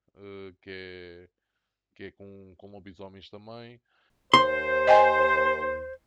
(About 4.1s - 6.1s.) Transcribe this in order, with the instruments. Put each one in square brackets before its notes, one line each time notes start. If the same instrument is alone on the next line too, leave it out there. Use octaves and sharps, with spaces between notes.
[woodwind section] D#2 C5 [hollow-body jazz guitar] C6
[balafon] D#5 G5 G#5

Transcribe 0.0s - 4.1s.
Ah, que é, que é com, com lobisomens também.